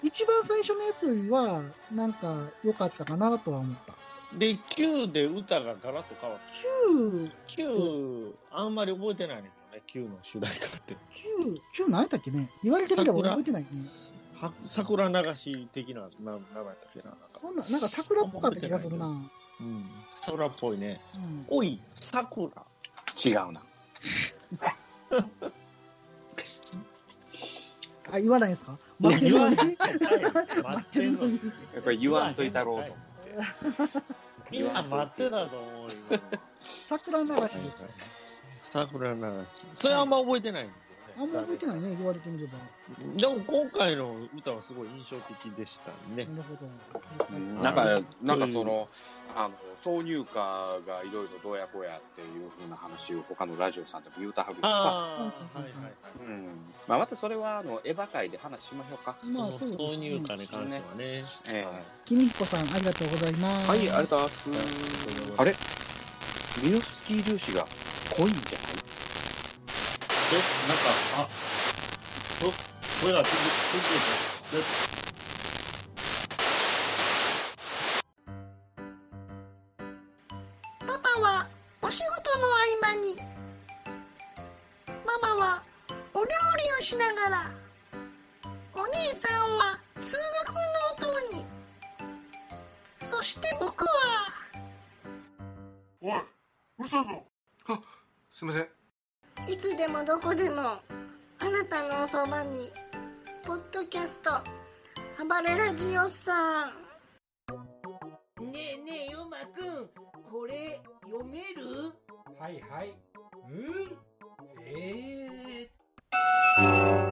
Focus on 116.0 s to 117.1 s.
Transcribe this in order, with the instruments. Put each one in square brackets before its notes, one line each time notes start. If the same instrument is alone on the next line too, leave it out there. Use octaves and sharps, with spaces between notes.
[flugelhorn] F#5 [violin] E6
[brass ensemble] G2 [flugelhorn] F#3